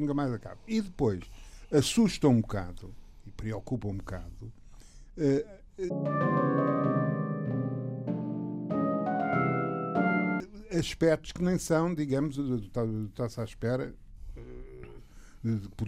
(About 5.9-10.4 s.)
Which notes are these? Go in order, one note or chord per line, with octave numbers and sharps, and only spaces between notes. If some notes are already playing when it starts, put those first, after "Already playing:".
Already playing: D3 F3 G#3 C#4
D5
C#3 E3 G3 B3 C5
C#5
D#5
D5
C3 D#3 G#3 D5
B2 G3 C4
F3 A3 D4
E3 G#3 C#4 D#5
F#5
F5
C3 E3 G3 E5
F#3 A3 D4 F5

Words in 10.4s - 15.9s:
aspectos que nem são, digamos, está-se à espera, uh, de, por